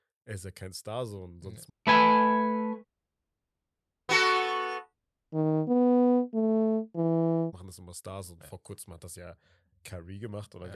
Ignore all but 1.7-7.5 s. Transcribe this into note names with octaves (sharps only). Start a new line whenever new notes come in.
A3 B4 G#5
B3 F#4 A4
D#3
B3
A3
E3